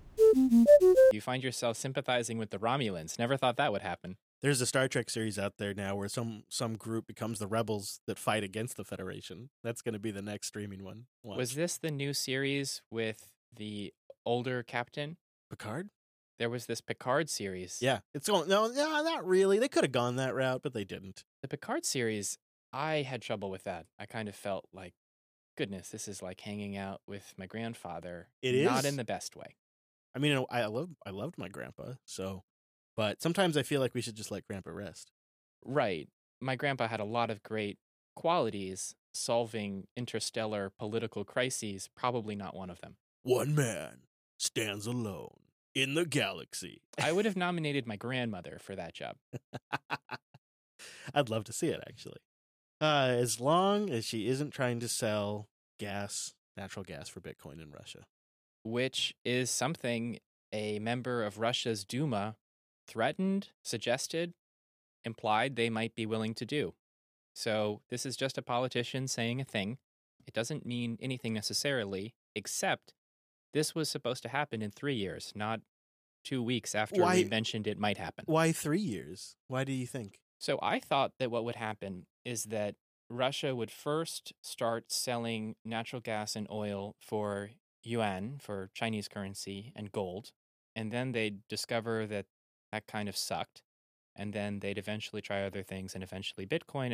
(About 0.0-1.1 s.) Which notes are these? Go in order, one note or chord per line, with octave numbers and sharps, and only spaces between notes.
A4
C4
A#3
D5
F#4
C5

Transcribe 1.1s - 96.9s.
You find yourself sympathizing with the Romulans. Never thought that would happen. There's a Star Trek series out there now where some some group becomes the rebels that fight against the Federation. That's going to be the next streaming one. Watch. Was this the new series with the older captain? Picard? There was this Picard series. Yeah, it's going. No, no, not really. They could have gone that route, but they didn't. The Picard series, I had trouble with that. I kind of felt like, goodness, this is like hanging out with my grandfather. It is Not in the best way. I mean, I love I loved my grandpa, so but sometimes I feel like we should just let grandpa rest. Right. My grandpa had a lot of great qualities. Solving interstellar political crises, probably not one of them. One man stands alone in the galaxy. I would have nominated my grandmother for that job. I'd love to see it actually. Uh, as long as she isn't trying to sell gas, natural gas for Bitcoin in Russia. which is something a member of Russia's Duma threatened, suggested, implied they might be willing to do. So this is just a politician saying a thing. It doesn't mean anything necessarily, except this was supposed to happen in three years, not two weeks after Why- we mentioned it might happen. Why three years? Why do you think? So I thought that what would happen is that Russia would first start selling natural gas and oil for yuan, for Chinese currency, and gold. And then they'd discover that that kind of sucked. And then they'd eventually try other things and eventually Bitcoin.